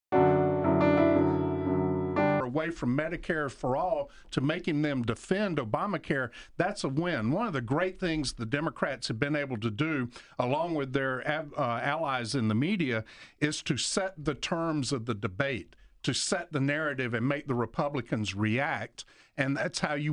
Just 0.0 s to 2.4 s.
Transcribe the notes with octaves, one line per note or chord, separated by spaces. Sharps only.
F#2 D3 F#3 D4 F#4
F#2 D3 F#3 E4
D4
E4
F#2 D3 F#3
F#2 D3 F#3
D3 G3 D4